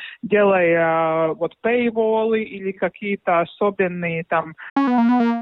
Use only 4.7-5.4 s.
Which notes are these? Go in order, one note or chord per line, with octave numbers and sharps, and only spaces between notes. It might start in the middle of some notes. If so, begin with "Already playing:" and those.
C#4
B3
A#3
B3
A#3